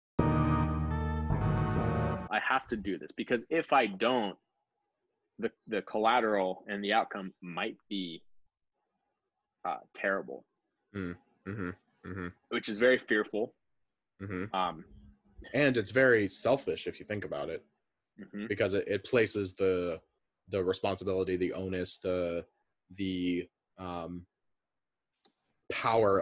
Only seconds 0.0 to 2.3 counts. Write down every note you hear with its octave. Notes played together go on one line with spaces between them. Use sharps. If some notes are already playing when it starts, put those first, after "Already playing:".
D#2 A#2 D3 D#3 D#4
A4
G1 G#2 B2
A2 D#3 F#3
D#2 A#2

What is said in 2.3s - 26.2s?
I have to do this because if I don't, the the collateral and the outcome might be uh, terrible, Mm-hmm. Mm-hmm. which is very fearful. Mm-hmm. Um, And it's very selfish if you think about it. mhm, because it, it places the the responsibility the onus the the um power